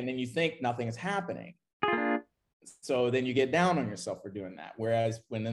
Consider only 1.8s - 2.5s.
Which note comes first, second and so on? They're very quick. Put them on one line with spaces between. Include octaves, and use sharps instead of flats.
G#4 F4 A#3 D4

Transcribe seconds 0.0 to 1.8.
then you think nothing is happening.